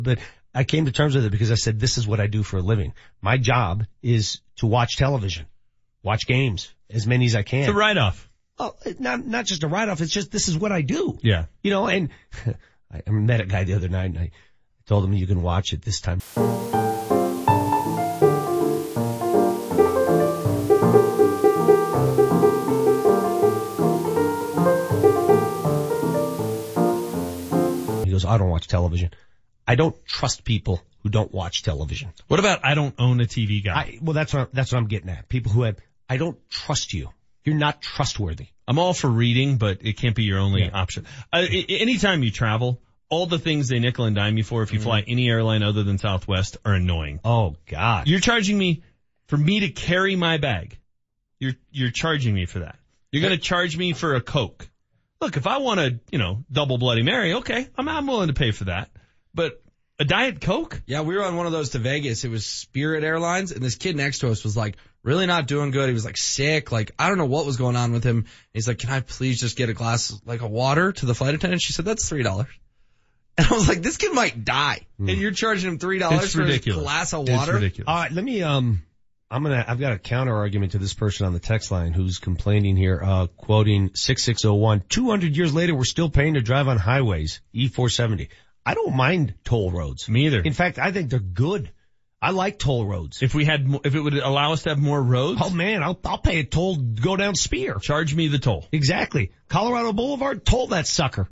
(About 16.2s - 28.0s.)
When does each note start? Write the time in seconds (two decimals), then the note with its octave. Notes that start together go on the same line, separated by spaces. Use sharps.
16.37 A#2 G3
16.73 A2 G5
17.10 G3 C4 F4
17.48 A#1 A5
17.72 A5
17.85 A2 E3
17.97 F5
18.21 D2 G4
18.47 F4
18.60 D3 A3 E4
18.96 A#2
19.21 F4
19.34 G3 A#3 D4 F4
19.70 F2 A4
19.78 G4
19.86 A4
19.96 C5
20.07 E3 A3 D4 F4
20.20 D5
20.45 A#1
20.70 G4
20.82 A#2 F3 A3
20.94 G4
21.19 G2 G4
21.44 G4
21.56 E3 A#3
21.68 G4
21.93 C2 A4
22.18 G4
22.30 C3 F3 A#3 E4
22.43 G4
22.68 C3 A4
22.86 G4
23.05 G3 A#3 F4 G4
23.24 F4
23.42 A2 G4
23.79 E3 G3 A#3 F4
24.05 A4
24.16 G2 A#4
24.41 A#4
24.53 D3 F3
24.66 C5
24.90 A#1 A4
25.03 G4
25.16 F4
25.28 A2 E3 A#3 G4
25.65 D2 A4
25.90 A#4
26.02 C3 E3 A3
26.14 D5
26.39 A2
26.76 F3 A#3 D4 F4
27.13 F2
27.51 D3 F3 C4 F4
27.88 A2